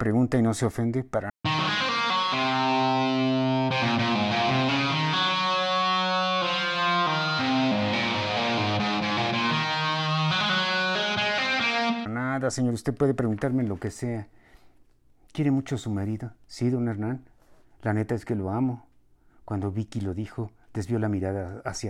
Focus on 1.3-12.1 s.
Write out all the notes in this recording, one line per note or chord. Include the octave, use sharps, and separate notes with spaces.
D#3
F#3
G#3
C4
A#3
F#3
C3
C3
A#2
A#2
G#2
A#2
C3
C#3
D#3
F#3
F3
D#3
C3
G#2
A#2
G#2
A#2
G#2
G#2
G#2
A#2
A#2
D#3
F#3
G#3
F#3
G#3
G#3
C4
A#3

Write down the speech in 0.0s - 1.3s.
pregunta y no se ofende? Para